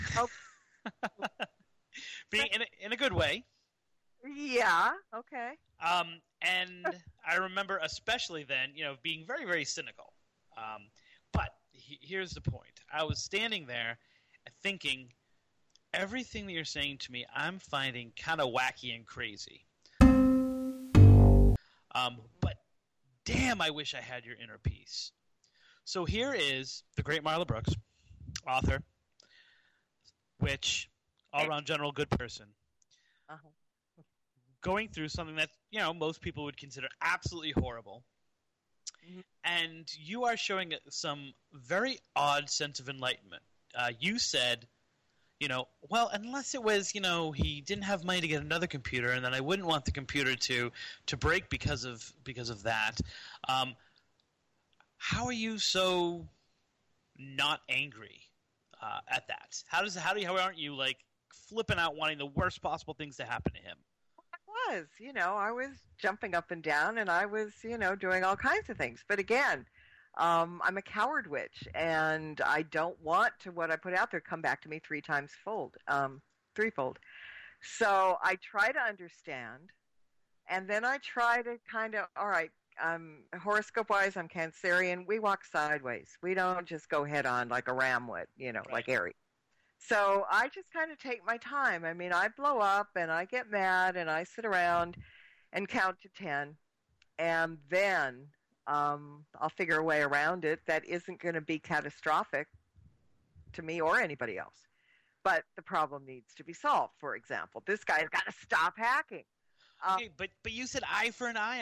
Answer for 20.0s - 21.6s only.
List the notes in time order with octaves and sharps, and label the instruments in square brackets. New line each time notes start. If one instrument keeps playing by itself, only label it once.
[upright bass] C4
G1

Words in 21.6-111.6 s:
Um, but damn, I wish I had your inner peace. So here is the great Marla Brooks, author, witch all-around general good person Uh-huh. Going through something that you know most people would consider absolutely horrible. Mhm. and you are showing some very odd sense of enlightenment. Uh, you said you know well unless it was you know he didn't have money to get another computer and then i wouldn't want the computer to to break because of because of that. Um, how are you so not angry uh, at that? How does how do you, how aren't you like flipping out wanting the worst possible things to happen to him was, you know, I was jumping up and down, and I was, you know, doing all kinds of things. But again, um, I'm a coward witch, and I don't want to what I put out there come back to me three times fold, um, threefold. So I try to understand, and then I try to kind of, all right, um, horoscope wise, I'm Cancerian. We walk sideways. We don't just go head on like a ram would, you know, like Aries. So I just kind of take my time. I mean, I blow up and I get mad and I sit around and count to 10. And then um, I'll figure a way around it that isn't going to be catastrophic to me or anybody else. But the problem needs to be solved. For example, this guy's got to stop hacking. Um, Okay, but but you said eye for an eye.